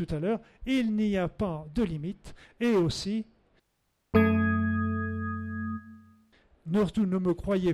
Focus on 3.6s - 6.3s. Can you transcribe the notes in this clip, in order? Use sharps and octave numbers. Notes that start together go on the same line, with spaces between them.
F#2 A3 D#6 G#6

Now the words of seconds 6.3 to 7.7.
ne, ne me croyez